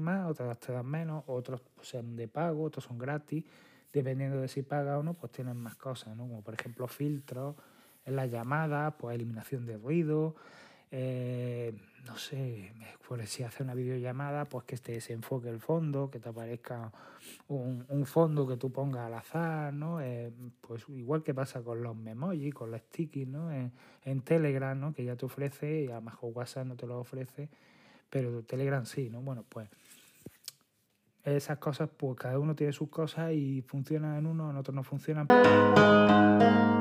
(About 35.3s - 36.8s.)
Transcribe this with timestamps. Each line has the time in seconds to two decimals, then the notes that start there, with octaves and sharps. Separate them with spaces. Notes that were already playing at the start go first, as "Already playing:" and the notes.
Already playing: G#3 B3
35.44 G#2
35.76 G#3
36.09 G#2
36.40 A#3